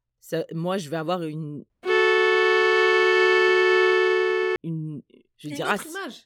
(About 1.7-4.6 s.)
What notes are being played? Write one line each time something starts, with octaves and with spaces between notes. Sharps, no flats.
F#4 A4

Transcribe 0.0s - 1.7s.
ça, moi, je vais avoir une.